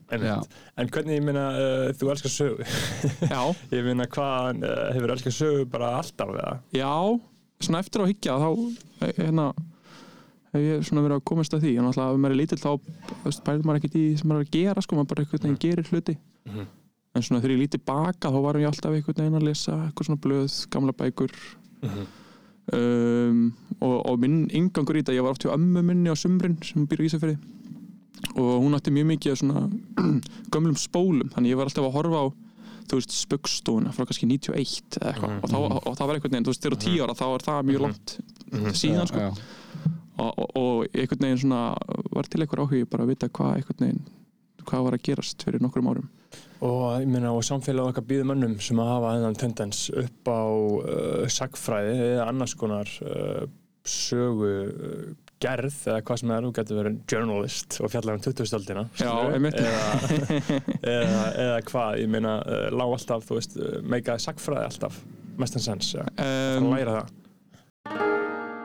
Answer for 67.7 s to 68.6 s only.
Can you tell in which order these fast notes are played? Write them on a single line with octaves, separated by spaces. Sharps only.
D4 D#4 A#3 G#4